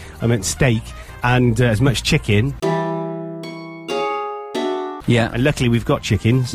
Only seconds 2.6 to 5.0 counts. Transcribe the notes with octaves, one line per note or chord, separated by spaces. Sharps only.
E3 G3
C#6
G#4 C#5 F5
D4 F#4 E5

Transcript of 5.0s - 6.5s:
Yeah. And luckily we've got chickens.